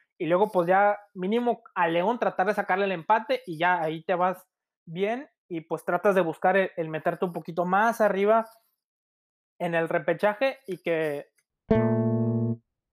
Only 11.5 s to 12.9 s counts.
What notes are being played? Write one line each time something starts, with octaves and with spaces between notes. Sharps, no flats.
A#2 A3